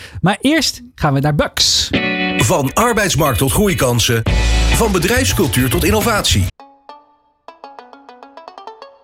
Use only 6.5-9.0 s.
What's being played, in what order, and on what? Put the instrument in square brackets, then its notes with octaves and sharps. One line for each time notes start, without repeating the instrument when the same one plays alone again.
[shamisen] C#4
D4
E4
C#4
B3
C#4
B3
C#4
E4
F#4
G4
A4
C#5